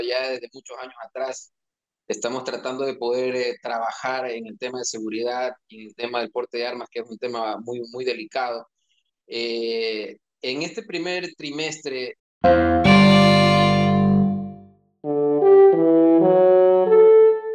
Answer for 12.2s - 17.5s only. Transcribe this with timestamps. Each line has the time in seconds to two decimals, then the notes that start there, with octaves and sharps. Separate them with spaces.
12.44 E2 C5 F5
12.85 G1 G3 F4 D5
15.04 D3
15.42 G4
15.73 E3
16.21 F#3
16.86 A4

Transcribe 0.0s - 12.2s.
ya desde muchos años atrás. Estamos tratando de poder eh, trabajar en el tema de seguridad y en el tema del porte de armas, que es un tema muy, muy delicado. Eh, en este primer trimestre